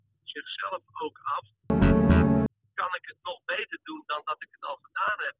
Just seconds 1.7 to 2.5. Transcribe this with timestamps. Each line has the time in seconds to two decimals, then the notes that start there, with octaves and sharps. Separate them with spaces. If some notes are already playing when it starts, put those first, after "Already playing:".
Already playing: D#2 C#3 F#3 A3 C#4
1.81 F#1 F#2
2.10 E2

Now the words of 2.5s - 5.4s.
kan ik het nog beter doen dan dat ik het al gedaan heb?